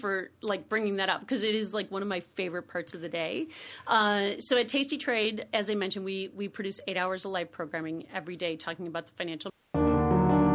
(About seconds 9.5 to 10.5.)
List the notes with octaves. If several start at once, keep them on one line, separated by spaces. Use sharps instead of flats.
D#2 D4
D3
F#3
D#2 D4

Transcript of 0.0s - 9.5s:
for like bringing that up because it is like one of my favorite parts of the day. Uh, so at Tasty Trade, as I mentioned, we, we produce eight hours of live programming every day talking about the financial